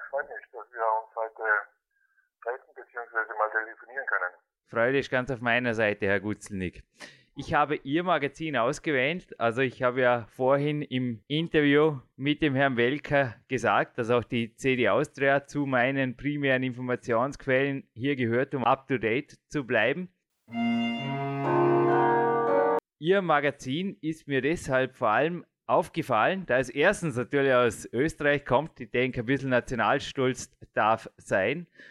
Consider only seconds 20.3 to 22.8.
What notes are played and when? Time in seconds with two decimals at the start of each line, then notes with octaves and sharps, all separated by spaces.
20.50 A#2 F5
21.01 C#3
21.44 A#2 D#3 F3
21.88 A#3 F#5 G5
22.47 F#3 C#4 D4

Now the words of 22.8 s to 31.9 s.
Ihr Magazin ist mir deshalb vor allem aufgefallen, da es erstens natürlich aus Österreich kommt, ich denke, ein bisschen Nationalstolz darf sein,